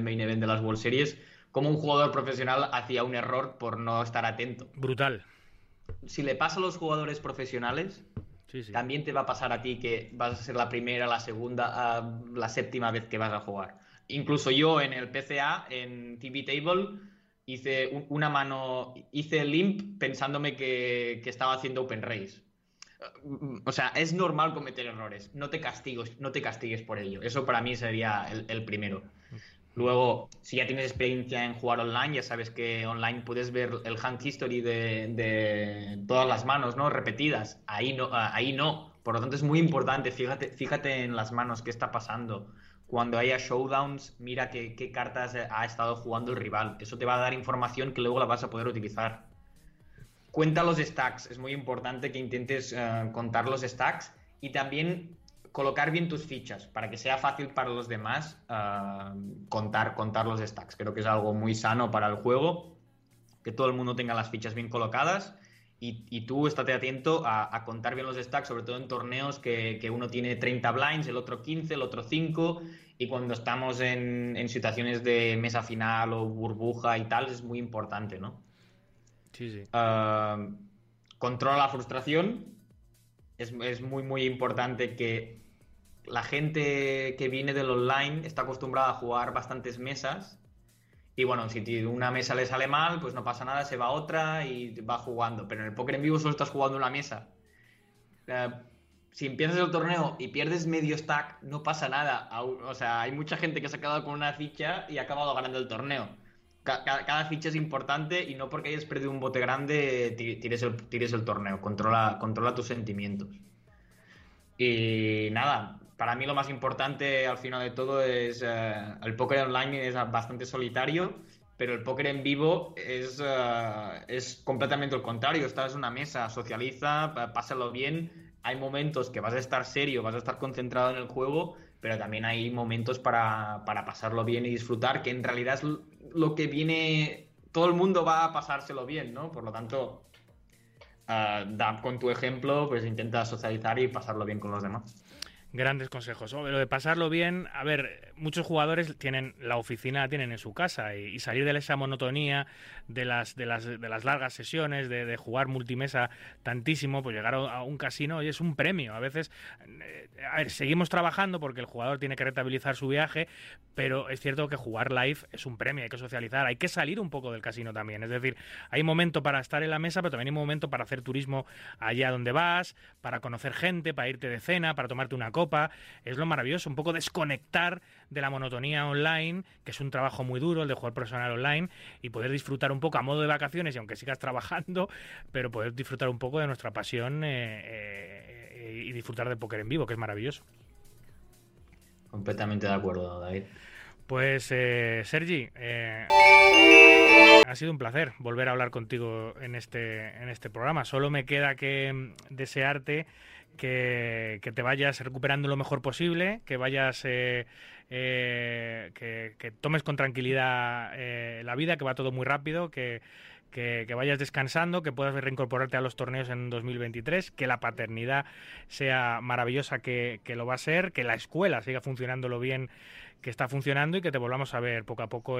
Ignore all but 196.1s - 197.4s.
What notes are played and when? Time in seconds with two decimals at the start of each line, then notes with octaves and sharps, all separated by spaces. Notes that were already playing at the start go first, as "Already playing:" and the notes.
Already playing: G4 D5 A5
196.20 C#7
196.26 D7
196.54 E4 G4 A#4 F7
196.71 E7
197.08 A3 E4 A4 D5 A5 D7
197.27 G7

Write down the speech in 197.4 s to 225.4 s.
ha sido un placer volver a hablar contigo en este, en este programa. Solo me queda que mm, desearte que, te vayas recuperando lo mejor posible, que vayas, eh, que, que, tomes con tranquilidad eh, la vida, que va todo muy rápido, que, que, que, vayas descansando, que puedas reincorporarte a los torneos en 2023, que la paternidad sea maravillosa, que, que, lo va a ser, que la escuela siga funcionando lo bien que está funcionando y que te volvamos a ver poco a poco